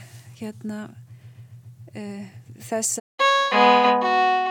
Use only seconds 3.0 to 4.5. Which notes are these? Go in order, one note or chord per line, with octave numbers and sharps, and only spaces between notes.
C#5
G#3 B3
F#4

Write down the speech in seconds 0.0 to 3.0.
hérna e, þess